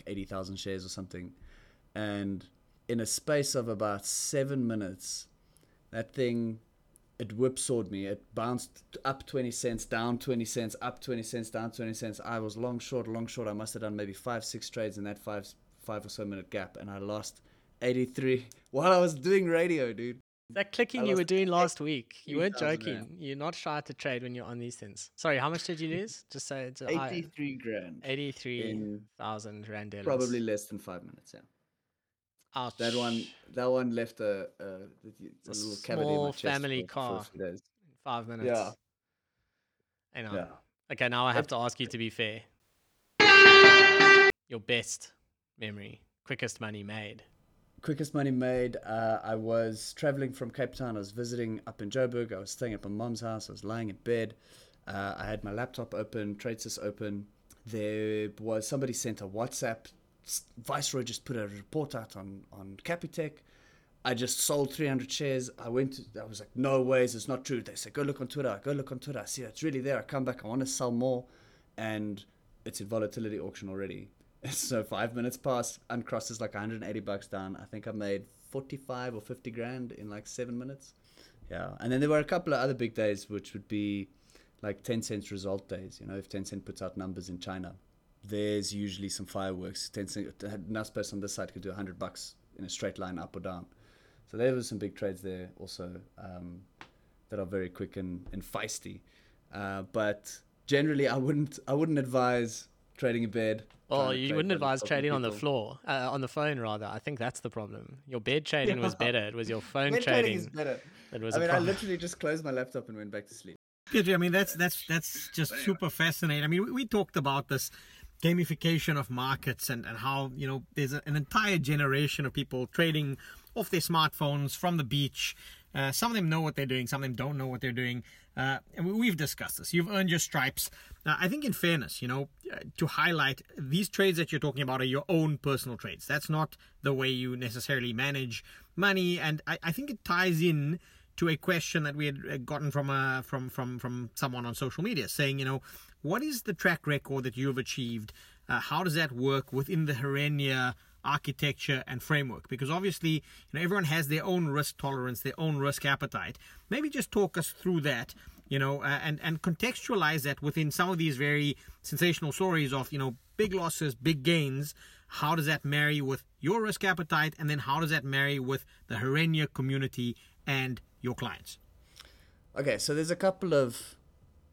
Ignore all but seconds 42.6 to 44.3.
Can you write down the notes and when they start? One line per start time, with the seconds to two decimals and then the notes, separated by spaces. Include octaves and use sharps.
43.21 G#4
43.28 G4
43.46 G4
43.65 G4
44.01 G4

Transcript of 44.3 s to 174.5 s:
Your best memory, quickest money made. Quickest money made. Uh, I was traveling from Cape Town. I was visiting up in Joburg. I was staying at my mom's house. I was lying in bed. Uh, I had my laptop open, TradeSys open. There was somebody sent a WhatsApp. Viceroy just put a report out on on Capitec I just sold 300 shares. I went to, I was like, no ways, it's not true. They said, go look on Twitter, go look on Twitter. I see it's really there. I come back, I want to sell more. And it's in volatility auction already. So five minutes past, uncrossed is like 180 bucks down. I think I made 45 or 50 grand in like seven minutes. Yeah. And then there were a couple of other big days, which would be like Tencent's result days. You know, if Tencent puts out numbers in China, there's usually some fireworks. Tencent, Naspers on this side could do 100 bucks in a straight line up or down. So there was some big trades there also um, that are very quick and, and feisty. Uh, but generally, I wouldn't I wouldn't advise trading in bed. Oh, you wouldn't advise trading on the floor, uh, on the phone rather. I think that's the problem. Your bed trading yeah. was better. It was your phone bed trading. trading is better. That was I mean, I literally just closed my laptop and went back to sleep. I mean, that's that's that's just super fascinating. I mean, we, we talked about this gamification of markets and, and how you know there's a, an entire generation of people trading off their smartphones from the beach. Uh, some of them know what they're doing some of them don't know what they're doing. Uh, and we've discussed this. You've earned your stripes. Uh, i think in fairness you know uh, to highlight these trades that you're talking about are your own personal trades. That's not the way you necessarily manage money. And i, I think it ties in to a question that we had uh, gotten from a, from from from someone on social media saying you know what is the track record that you have achieved? Uh, how does that work within the Herenya architecture and framework? Because obviously, you know, everyone has their own risk tolerance, their own risk appetite. Maybe just talk us through that, you know, uh, and and contextualize that within some of these very sensational stories of you know big losses, big gains. How does that marry with your risk appetite, and then how does that marry with the Herenya community and your clients? Okay, so there's a couple of